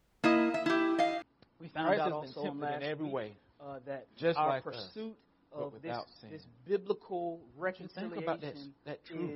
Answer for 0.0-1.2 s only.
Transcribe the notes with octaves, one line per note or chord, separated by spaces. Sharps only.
A#3 E4 D#5
E5
E4 G4
D#5 F5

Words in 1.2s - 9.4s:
We found Christ out also tempted in last every week, way, uh, that just our like us, pursuit but of this, sin. this biblical Just think about that, that truth.